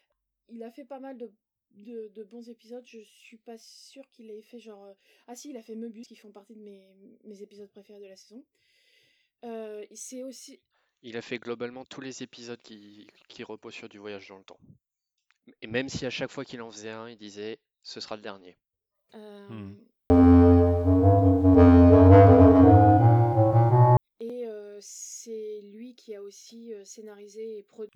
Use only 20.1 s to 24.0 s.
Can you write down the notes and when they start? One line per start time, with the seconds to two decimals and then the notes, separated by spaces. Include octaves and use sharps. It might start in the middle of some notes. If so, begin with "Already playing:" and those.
Already playing: F2
20.84 F#2
21.01 G2
21.20 F#2
21.43 F#2
21.55 F2
21.91 F#2
22.09 G2
22.27 F2
22.38 F#2
22.51 F#2
22.63 G#2
22.98 A#2
23.34 A2
23.52 A#2
23.71 B2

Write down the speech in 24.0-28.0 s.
Et euh, c'est lui qui a aussi scénarisé et produit.